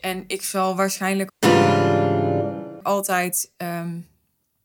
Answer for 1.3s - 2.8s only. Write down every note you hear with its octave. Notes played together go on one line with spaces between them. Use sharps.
G#2 C#3 E3 G3 D4 F4